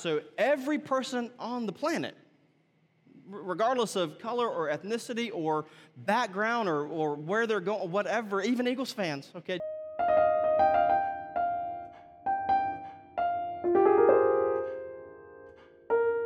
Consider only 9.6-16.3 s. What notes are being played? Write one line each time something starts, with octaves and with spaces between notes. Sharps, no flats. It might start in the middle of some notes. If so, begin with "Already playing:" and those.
Already playing: D#5
F5
D#5
F5
D#5
G5
F5
G5
F5
G5
G5
F5
F4
G4
G#4
A#4
C5
A#4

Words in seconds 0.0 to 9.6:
So every person on the planet, regardless of color or ethnicity or background or, or where they're going, whatever, even Eagles fans, okay?